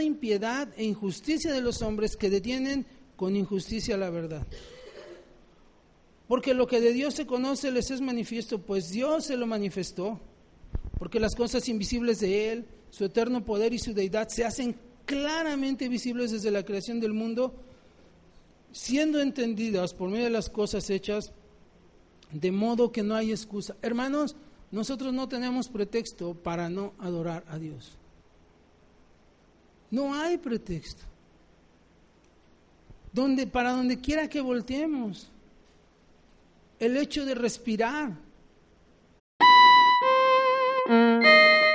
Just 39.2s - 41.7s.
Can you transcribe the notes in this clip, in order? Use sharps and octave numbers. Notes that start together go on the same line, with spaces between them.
B5
C5
A#3
D#5 C7